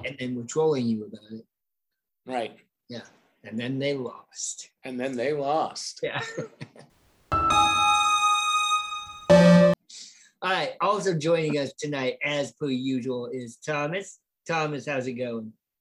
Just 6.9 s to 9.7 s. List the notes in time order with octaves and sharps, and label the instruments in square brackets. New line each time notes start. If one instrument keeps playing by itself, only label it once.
[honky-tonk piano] E6
[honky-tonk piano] G#5 [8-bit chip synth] D#6
[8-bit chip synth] F3 [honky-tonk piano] D5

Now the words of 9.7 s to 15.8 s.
All right. Also joining us tonight, as per usual, is Thomas. Thomas, how's it going?